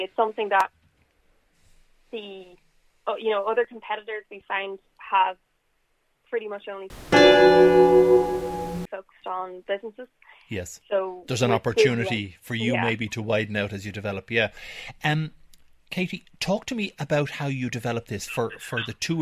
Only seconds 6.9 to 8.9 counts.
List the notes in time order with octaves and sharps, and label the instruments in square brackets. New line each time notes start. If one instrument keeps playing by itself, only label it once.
[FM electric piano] F3 G#5 [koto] D4 D5 [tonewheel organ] F#4 B4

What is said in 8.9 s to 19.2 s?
focused on businesses. Yes. So there's an opportunity for you yeah. maybe to widen out as you develop. Yeah. Um, Katie, talk to me about how you developed this for, for the two